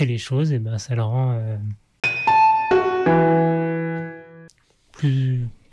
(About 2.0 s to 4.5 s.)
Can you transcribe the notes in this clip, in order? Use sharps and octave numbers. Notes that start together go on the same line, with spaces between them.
D#7
A5
F#4
E3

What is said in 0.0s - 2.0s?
les choses et ben ça le rend euh,